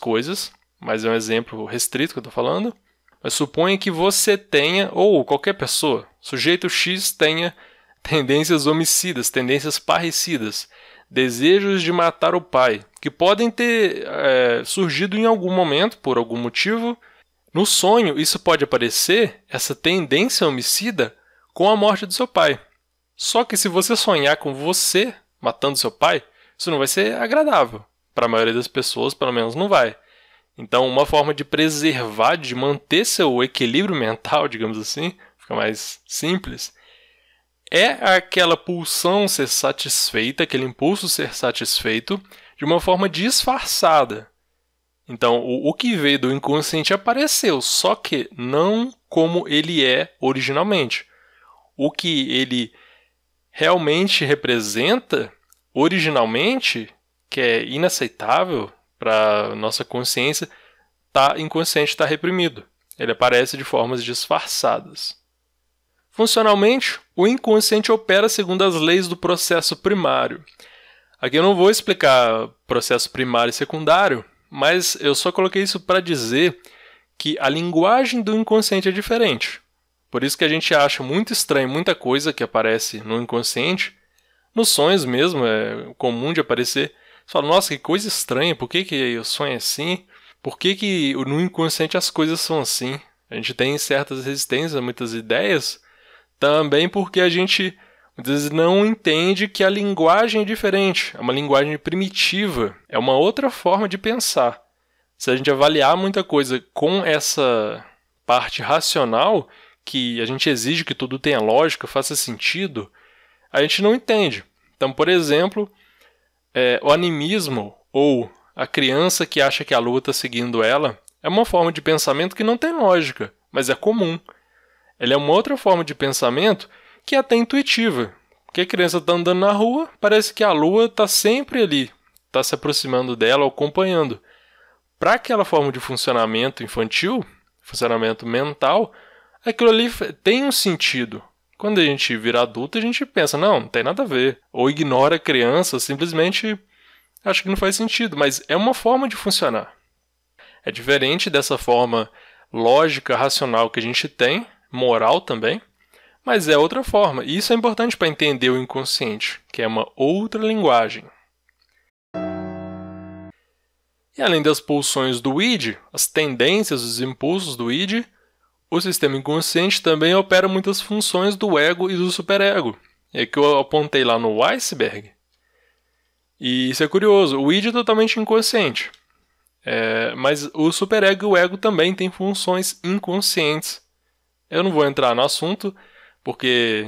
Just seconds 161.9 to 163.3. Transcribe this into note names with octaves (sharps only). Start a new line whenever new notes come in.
F#2 D#3 F#3 E5